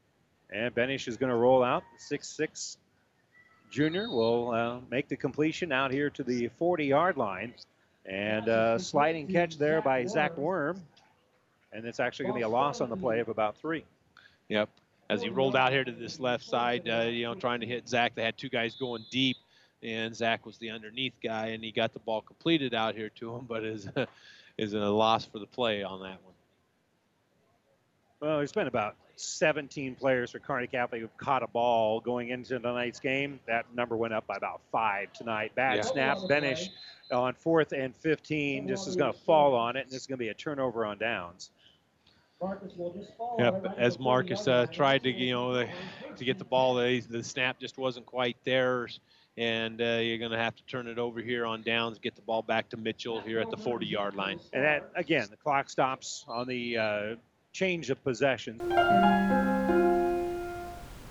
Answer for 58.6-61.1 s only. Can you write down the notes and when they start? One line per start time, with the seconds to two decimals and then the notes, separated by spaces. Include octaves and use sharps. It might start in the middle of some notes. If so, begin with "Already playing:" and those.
Already playing: F4
58.70 G5
58.77 F5
58.90 G3
59.03 G#5
59.30 C4
59.68 F4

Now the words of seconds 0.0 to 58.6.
And Benish is going to roll out. The 6'6 junior will uh, make the completion out here to the 40 yard line. And uh, sliding catch there by Zach Worm. And it's actually going to be a loss on the play of about three. Yep. As he rolled out here to this left side, uh, you know, trying to hit Zach, they had two guys going deep, and Zach was the underneath guy, and he got the ball completed out here to him, but is is a loss for the play on that one. Well, there's been about 17 players for Kearney Catholic who've caught a ball going into tonight's game. That number went up by about five tonight. Bad Yeah. snap. Benish on fourth and 15 just is going to fall on it, and this is going to be a turnover on downs. Marcus will just fall. Yep. As Marcus uh, tried to, you know, the, to get the ball, the, the snap just wasn't quite there, and uh, you're going to have to turn it over here on downs, get the ball back to Mitchell here at the 40-yard line. And that, again, the clock stops on the uh, change of possession.